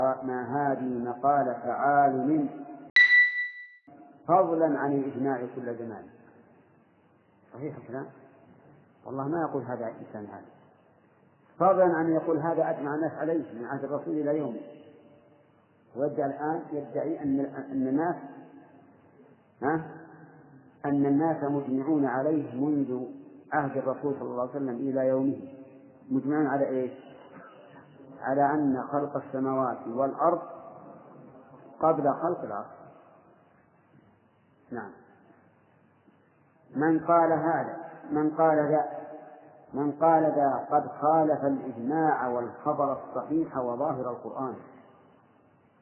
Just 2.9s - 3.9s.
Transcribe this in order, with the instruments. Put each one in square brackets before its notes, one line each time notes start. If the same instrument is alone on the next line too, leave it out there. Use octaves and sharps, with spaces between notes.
[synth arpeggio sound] B6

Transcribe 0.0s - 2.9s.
ما هذه مقالة عالم